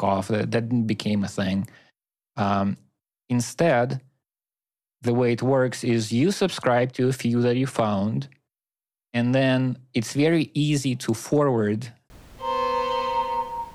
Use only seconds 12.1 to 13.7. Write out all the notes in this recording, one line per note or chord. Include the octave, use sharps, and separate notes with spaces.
B3 C5 A#5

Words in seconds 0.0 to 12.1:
off. That, that became a thing. Um, instead, the way it works is you subscribe to a few that you found, and then it's very easy to forward